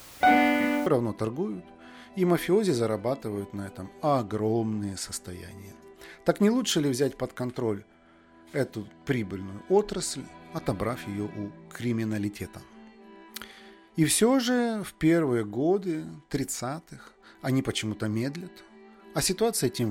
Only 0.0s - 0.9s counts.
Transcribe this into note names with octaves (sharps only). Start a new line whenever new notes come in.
B3 D4 F#5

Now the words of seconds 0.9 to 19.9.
равно торгуют– и мафиози зарабатывают на этом огромные состояния. Так не лучше ли взять под контроль эту прибыльную отрасль, отобрав ее у криминалитета? И все же в первые годы 30-х они почему-то медлят, а ситуация тем